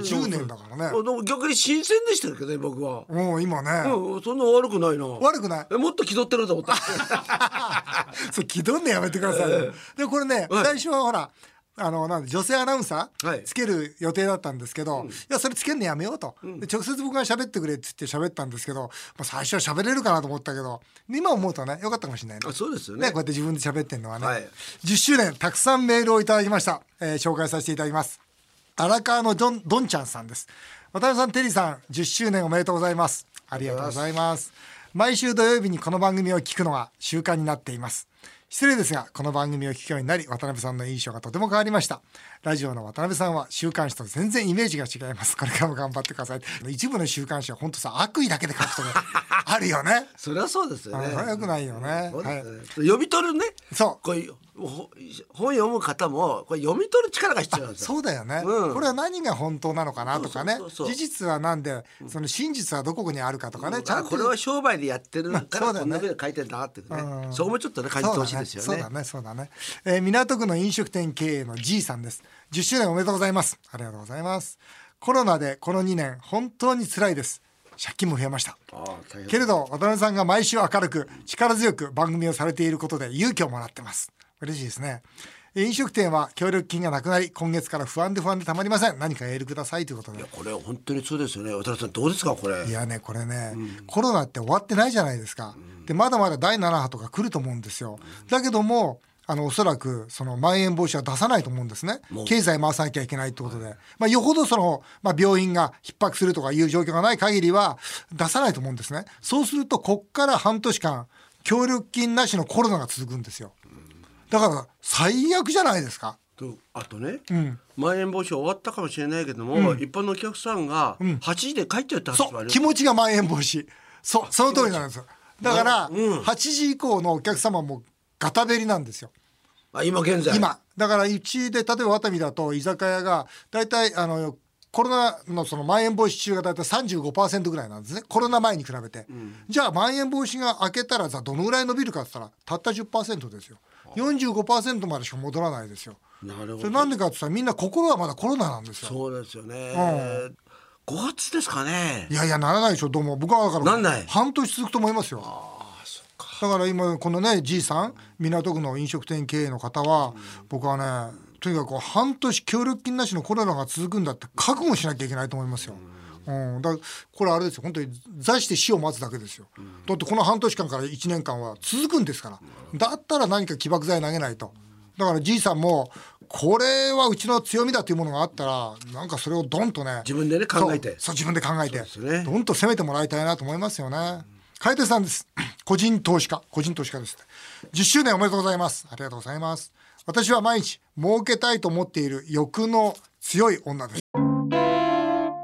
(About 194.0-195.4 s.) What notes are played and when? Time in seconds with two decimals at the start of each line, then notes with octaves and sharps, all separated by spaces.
194.15 D3 A3 C4 C#4
194.52 E4 F4 B4
194.88 D4